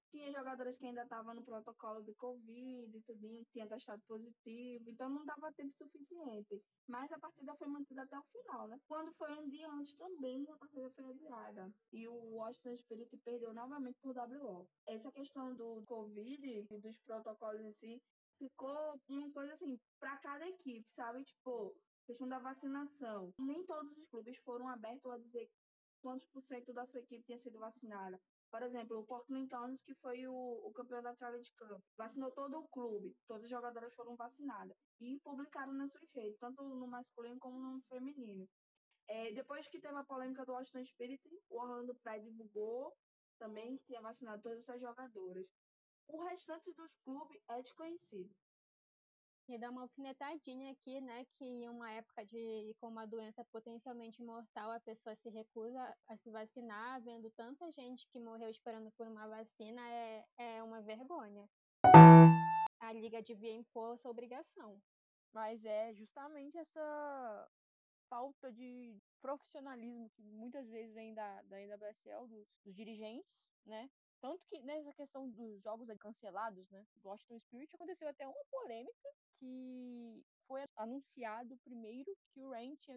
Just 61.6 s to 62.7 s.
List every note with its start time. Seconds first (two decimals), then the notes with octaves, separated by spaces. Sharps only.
61.84 F#5
61.94 E3 A5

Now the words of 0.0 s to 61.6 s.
Tinha jogadores que ainda estavam no protocolo de Covid e tudinho, tinha testado positivo, então não dava tempo suficiente. Mas a partida foi mantida até o final, né? Quando foi um dia antes também, a partida foi adiada. E o Washington Spirit perdeu novamente por WO. Essa questão do Covid e dos protocolos em si ficou uma coisa assim, para cada equipe, sabe? Tipo, questão da vacinação. Nem todos os clubes foram abertos a dizer quantos por cento da sua equipe tinha sido vacinada. Por exemplo, o Portland Thorns, que foi o, o campeão da Challenge Cup, vacinou todo o clube, todas as jogadoras foram vacinadas e publicaram nas suas redes, tanto no masculino como no feminino. É, depois que teve a polêmica do Washington Spirit, o Orlando Pride divulgou também que tinha vacinado todas as jogadoras. O restante dos clubes é desconhecido. E dar uma alfinetadinha aqui, né? Que em uma época de com uma doença potencialmente mortal, a pessoa se recusa a se vacinar, vendo tanta gente que morreu esperando por uma vacina, é, é uma vergonha.